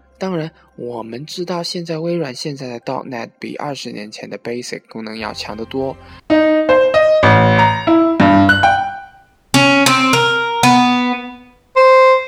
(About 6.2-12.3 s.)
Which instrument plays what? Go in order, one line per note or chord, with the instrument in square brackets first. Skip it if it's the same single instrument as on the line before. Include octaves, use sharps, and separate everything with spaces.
[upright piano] D#4
C5
D#5
A1
A#5
E4
G2
F#6
G5
[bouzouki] C#4
C4
A#4
B3
[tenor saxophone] C5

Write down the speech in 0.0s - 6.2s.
当然，我们知道现在微软现在的 .dotnet 比二十年前的 Basic 功能要强得多，